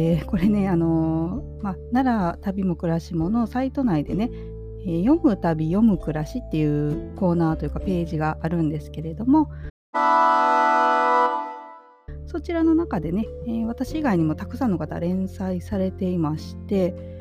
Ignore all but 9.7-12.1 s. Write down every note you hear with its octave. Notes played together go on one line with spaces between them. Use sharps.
B3 D4 E4 B4 B5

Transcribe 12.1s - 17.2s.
そちらの中でね、え私以外にもたくさんの方連載されていまして、